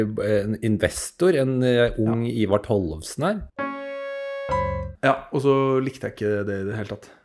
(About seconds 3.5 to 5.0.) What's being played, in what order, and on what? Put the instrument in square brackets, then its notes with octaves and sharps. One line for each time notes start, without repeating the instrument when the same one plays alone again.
[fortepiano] C#4 [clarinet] C#5
[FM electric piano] C#2 F#2 [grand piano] C5 B5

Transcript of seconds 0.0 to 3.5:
eh, en investor, en ung ung Ivar Tollefsen her.